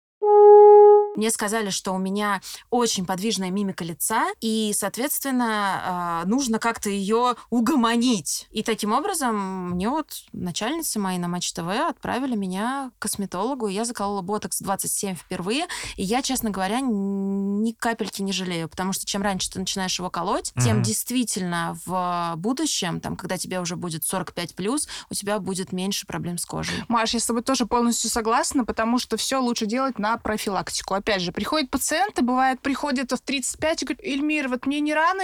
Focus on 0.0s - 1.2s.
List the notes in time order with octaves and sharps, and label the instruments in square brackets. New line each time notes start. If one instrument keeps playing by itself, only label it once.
[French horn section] G#4